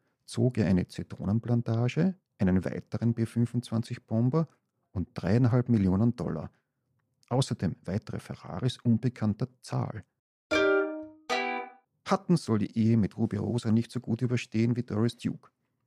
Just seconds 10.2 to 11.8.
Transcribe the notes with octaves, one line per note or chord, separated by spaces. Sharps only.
D#4 G4 A#4 D5 F5
B3 E4 G4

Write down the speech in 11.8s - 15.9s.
Hatten soll die Ehe mit Ruby Rosa nicht so gut überstehen wie Doris Duke.